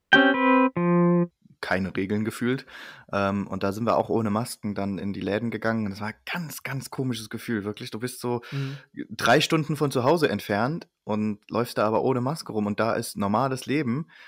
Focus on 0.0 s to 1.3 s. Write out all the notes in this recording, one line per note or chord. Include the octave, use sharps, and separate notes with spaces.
C4 C#4 G4 G5
C4 B4
F3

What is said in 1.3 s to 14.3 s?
keine Regeln gefühlt. Ähm, und da sind wir auch ohne Masken dann in die Läden gegangen. Und das war ein ganz, ganz komisches Gefühl, wirklich. Du bist so mhm. drei Stunden von zu Hause entfernt und läufst da aber ohne Maske rum und da ist normales Leben.